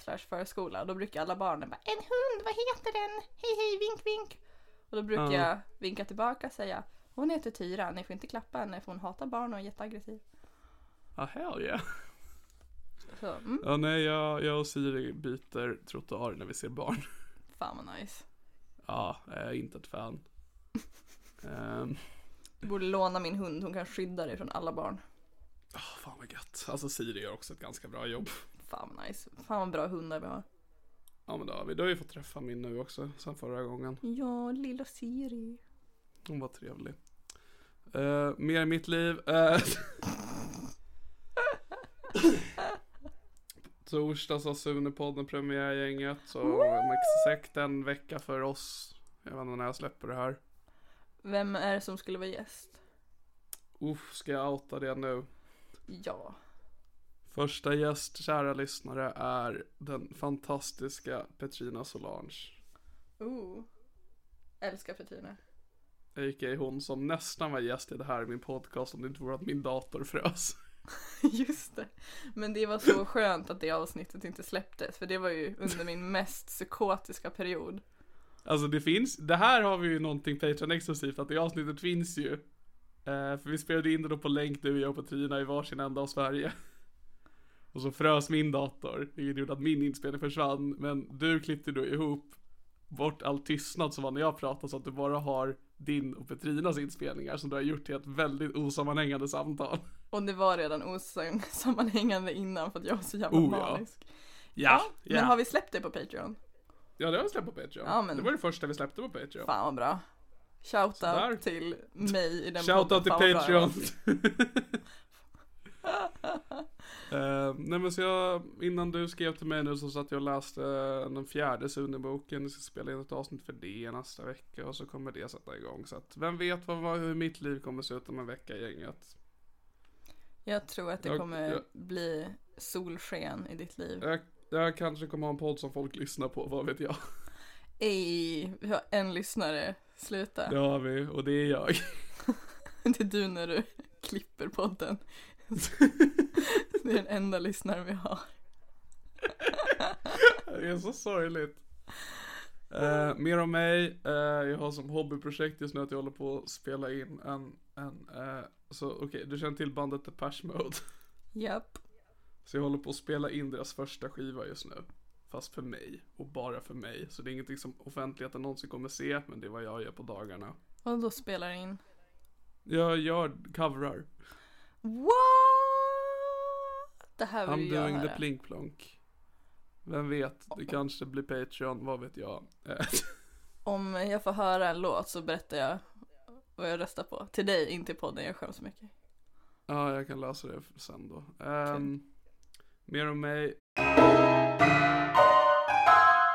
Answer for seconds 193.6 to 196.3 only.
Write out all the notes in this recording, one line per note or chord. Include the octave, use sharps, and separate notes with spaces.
C#2 D#7
C3 D#4 E4 G#4 A4
A#1 D3 F5 D6 B6 D#7
D5 D#5 F#5 A#5 C6
G5 G#5
F5 F#5 C6 D#6 E6 G#6